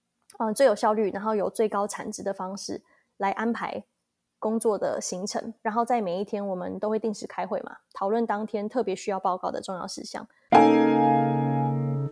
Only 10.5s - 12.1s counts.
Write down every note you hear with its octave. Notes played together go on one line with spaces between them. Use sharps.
C#3 A#3 D#4 A4 F5 G#5